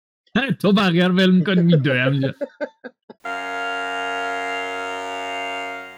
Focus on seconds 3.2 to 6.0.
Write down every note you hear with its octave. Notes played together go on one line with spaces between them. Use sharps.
F#2 F5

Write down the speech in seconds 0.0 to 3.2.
تو بقیه رو ول می‌کنی میدوی همینجا.